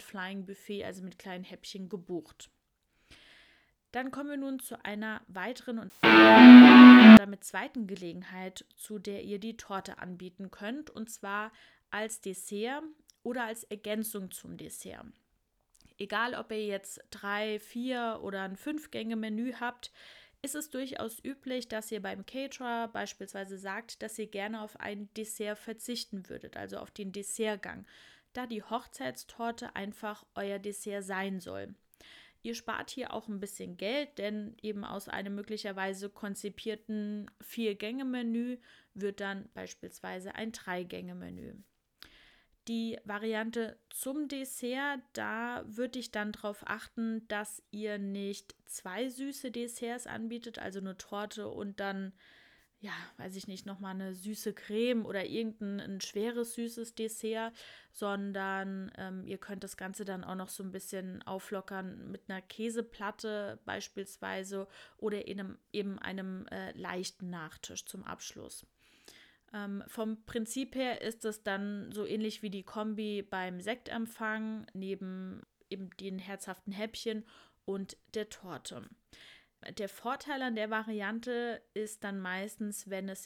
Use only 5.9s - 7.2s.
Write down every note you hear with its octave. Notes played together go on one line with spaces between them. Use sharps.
A2
B2
D3
B2
A2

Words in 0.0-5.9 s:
Flying Buffet, also mit kleinen Häppchen gebucht. Dann kommen wir nun zu einer weiteren und